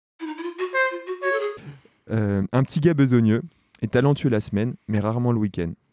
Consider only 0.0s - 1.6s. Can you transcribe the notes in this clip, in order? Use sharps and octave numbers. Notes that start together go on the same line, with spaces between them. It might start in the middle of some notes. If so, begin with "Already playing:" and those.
E4
D#4
E4
F4
F#4
C5
F4
F#4
F#4 C#5
A4
G#4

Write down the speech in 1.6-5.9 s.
Euh, un petit gars besogneux et talentueux la semaine, mais rarement le week-end.